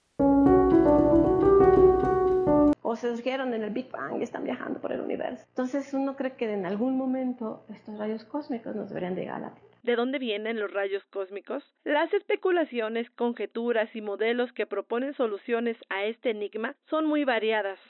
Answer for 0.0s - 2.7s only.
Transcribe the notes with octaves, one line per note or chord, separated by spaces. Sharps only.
C#4
F#4
E4
D4
D4
E4
F#4
G4
F#4
F#4
F#4
D4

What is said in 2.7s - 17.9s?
O se surgieron en el Big Bang y están viajando por el universo. Entonces uno cree que en algún momento estos rayos cósmicos nos deberían llegar a la Tierra de dónde vienen los rayos cósmicos? Las especulaciones, conjeturas y modelos que proponen soluciones a este enigma son muy variadas.